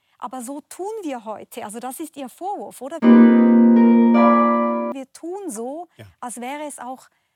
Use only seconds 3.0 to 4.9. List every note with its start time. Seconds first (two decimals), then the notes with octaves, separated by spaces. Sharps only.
3.02 A#3 C4 D#4 F4 G4 B4
3.76 A#4
4.14 D5 F5 G#5 B5